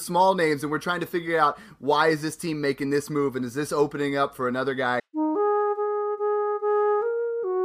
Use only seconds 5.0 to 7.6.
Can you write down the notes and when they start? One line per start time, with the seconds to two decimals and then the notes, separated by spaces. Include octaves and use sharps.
5.14 D#4
5.35 G#4
5.76 G#4
6.18 G#4
6.60 G#4
7.02 A#4
7.43 F#4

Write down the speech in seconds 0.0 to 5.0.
small names, and we're trying to figure out why is this team making this move, and is this opening up for another guy?